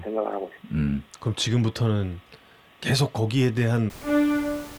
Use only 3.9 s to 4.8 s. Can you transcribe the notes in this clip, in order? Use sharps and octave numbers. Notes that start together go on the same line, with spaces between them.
D4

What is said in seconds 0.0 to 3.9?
생각을 하고 있어요. 음, 그럼 지금부터는 계속 거기에 대한